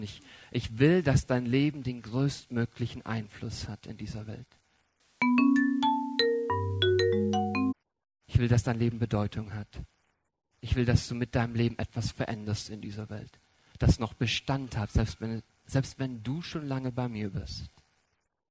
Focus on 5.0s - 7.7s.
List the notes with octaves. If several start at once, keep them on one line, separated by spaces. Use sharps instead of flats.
B3
C#4
A6
A5
A#4
G2
F#4
A#4
G#3
F#5
C4